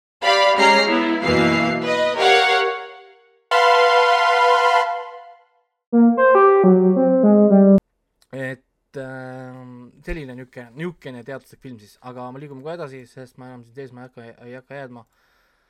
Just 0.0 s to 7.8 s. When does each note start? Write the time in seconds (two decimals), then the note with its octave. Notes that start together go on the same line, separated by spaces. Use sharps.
0.23 G4 D5 F5 B5
0.57 G#3 C#4 G4 A#5 F6 C7
0.86 B3 E4
1.23 F#2 B2 E3 A#3 F5 C7
1.82 B4 D#5
2.16 G4 A#4 C#5 F5 F#5
3.51 B4 F5 F#5 A5 B5 C6
5.92 A#3
6.17 C5
6.35 G4
6.64 F#3
6.96 C4
7.23 G#3
7.50 G3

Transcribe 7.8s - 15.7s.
et äh, selline niisugune, niisugune teaduslik film siis, aga me liigume kohe edasi, sest ma enam siin sees ma ei hakka, ei hakka jäädma